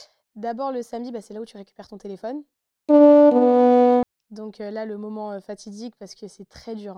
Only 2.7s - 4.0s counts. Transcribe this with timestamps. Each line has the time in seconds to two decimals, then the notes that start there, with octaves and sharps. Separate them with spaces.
2.90 D4
3.32 B3